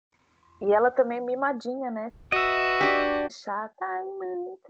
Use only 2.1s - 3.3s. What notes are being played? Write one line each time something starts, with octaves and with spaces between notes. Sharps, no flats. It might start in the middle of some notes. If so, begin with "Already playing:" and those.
F#4 B4 D#5 E5
D4 G4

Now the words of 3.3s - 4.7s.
Chata. Ai, mãe.